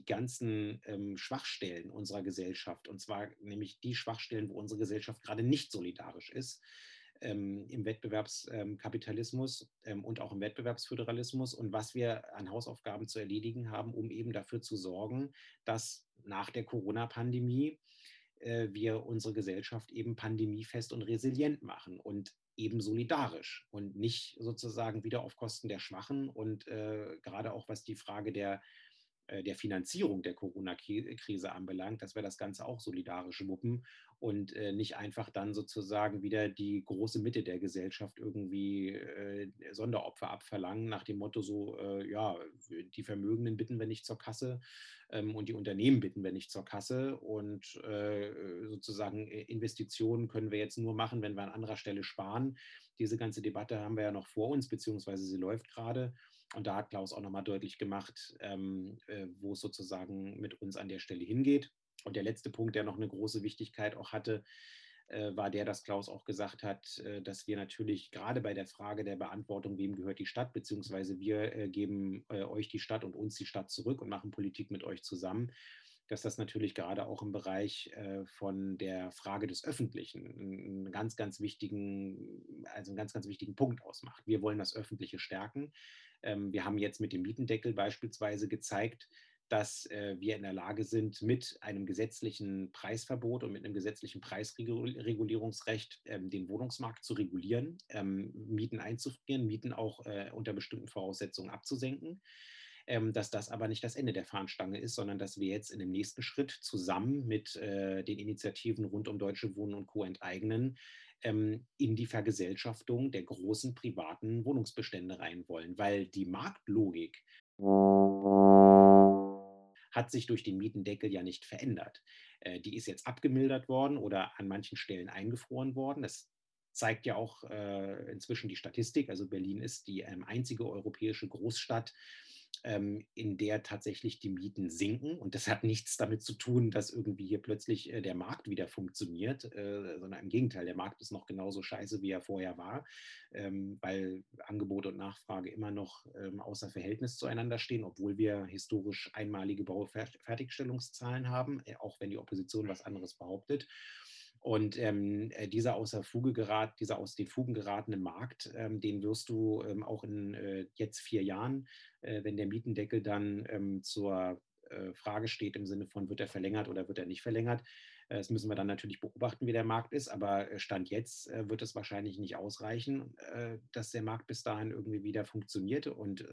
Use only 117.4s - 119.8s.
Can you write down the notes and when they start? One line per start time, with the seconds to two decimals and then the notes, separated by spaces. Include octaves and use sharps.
117.62 G2
118.24 G2